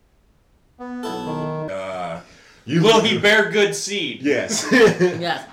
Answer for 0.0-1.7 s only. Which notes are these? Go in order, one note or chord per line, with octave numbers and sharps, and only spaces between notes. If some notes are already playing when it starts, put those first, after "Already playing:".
B3
B1 E4 A4
D#3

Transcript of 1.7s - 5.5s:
uh You Will he bear good seed? Yes. yes.